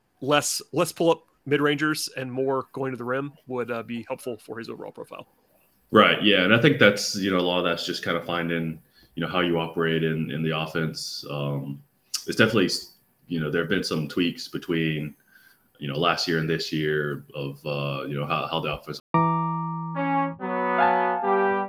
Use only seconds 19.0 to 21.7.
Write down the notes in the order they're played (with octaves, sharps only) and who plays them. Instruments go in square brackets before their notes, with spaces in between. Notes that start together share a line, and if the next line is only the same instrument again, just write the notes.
[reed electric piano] E3 A#5 D6
[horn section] C#4
F#3 B3
[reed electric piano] F5 G#5 A5
[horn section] G3 B3 G4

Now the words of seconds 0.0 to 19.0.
less less pull up mid rangers and more going to the rim would uh, be helpful for his overall profile. Right. Yeah, and I think that's you know a lot of that's just kind of finding you know how you operate in in the offense. Um, it's definitely you know there have been some tweaks between you know last year and this year of uh, you know how how the offense